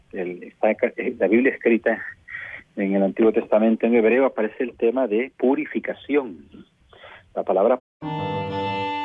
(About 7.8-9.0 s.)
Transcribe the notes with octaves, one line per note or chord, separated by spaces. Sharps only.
D#3 D4
G2
G2
G2 D4
G2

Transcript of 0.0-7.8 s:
el, está la Biblia escrita en el Antiguo Testamento en hebreo aparece el tema de purificación. La palabra